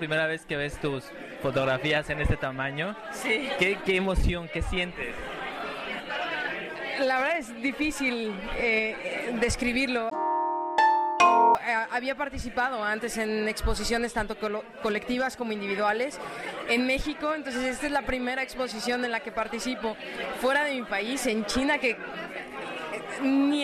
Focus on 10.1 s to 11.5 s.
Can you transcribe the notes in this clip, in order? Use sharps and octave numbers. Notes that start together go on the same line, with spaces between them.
D#4 F4 G4
A5
A3 C4 F4 A#4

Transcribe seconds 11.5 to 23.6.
Eh, había participado antes en exposiciones tanto colectivas como individuales en México, entonces esta es la primera exposición en la que participo fuera de mi país, en China, que ni